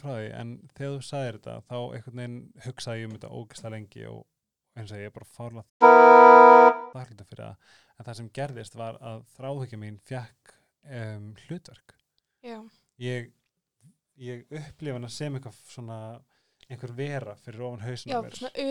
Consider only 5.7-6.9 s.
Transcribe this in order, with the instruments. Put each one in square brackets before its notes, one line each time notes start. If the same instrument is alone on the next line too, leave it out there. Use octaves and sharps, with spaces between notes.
[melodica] B3 E4 A#4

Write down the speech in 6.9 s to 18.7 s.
þakklítið fyrir það en það sem gerðist var að þráhyggja mín fjakk um, hlutverk Já, ég, ég upplifa hana sem eitthvað svona einhver vera fyrir ofan hausinn já, svona